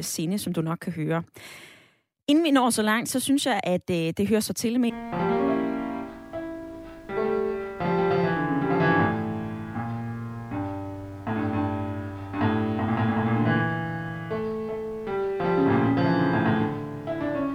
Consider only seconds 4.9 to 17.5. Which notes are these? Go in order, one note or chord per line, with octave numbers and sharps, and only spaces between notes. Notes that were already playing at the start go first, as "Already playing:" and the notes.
Already playing: A#3
F3
G3
A#3
C#4
E4
E4
G3
A3
G3
F3
G3
G3
F3
E3
D3
C#3
G3
F3
E3
G2
A2
A#2
G2
A2
G2
G2
G2
A2
A2
A#2
A2
A#2
A2
A#2
D3
E3
A3
A3
G3
F3
G3
C#3
A2
A#2
C#3
F3
E3
D3
C#3
A2
A2
D3
E4
D4
C#4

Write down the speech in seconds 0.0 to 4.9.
scene, som du nok kan høre. Inden vi når så langt, så synes jeg, at øh, det hører sig til med